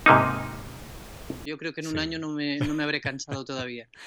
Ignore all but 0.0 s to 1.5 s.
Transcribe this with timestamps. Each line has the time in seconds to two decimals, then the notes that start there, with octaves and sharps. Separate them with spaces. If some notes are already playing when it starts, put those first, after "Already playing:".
0.06 G#2 C3 A#3 D#4